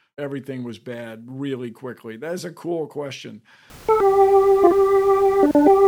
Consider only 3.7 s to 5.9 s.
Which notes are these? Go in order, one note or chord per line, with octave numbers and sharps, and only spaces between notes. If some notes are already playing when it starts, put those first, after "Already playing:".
A4
G4
F4
G4
D4
D4
G4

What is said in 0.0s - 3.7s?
Everything was bad really quickly. That is a cool question.